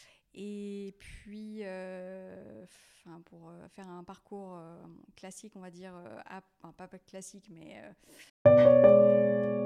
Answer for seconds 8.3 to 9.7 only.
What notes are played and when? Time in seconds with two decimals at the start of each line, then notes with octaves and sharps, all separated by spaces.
8.45 B2 D5
8.65 C#5
8.83 G#3 D5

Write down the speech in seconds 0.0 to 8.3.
Et puis, euh, pour faire un parcours classique, on va dire, pas, pas classique, mais